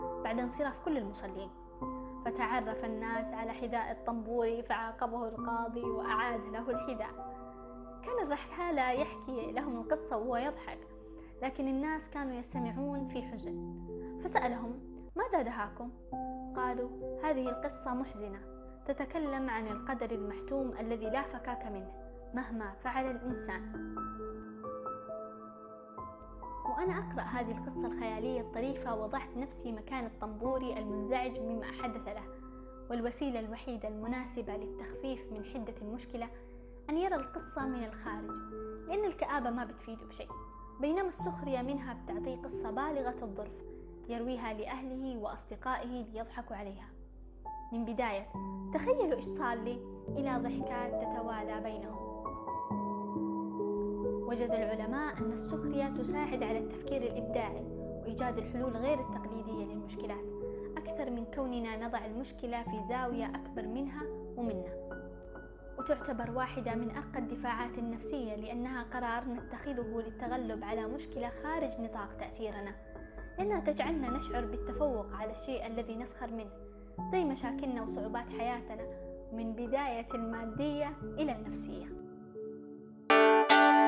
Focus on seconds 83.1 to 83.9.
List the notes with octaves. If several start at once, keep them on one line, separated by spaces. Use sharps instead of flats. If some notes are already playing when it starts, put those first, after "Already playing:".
Already playing: A3 D4 G4 D5
A3 D4 G4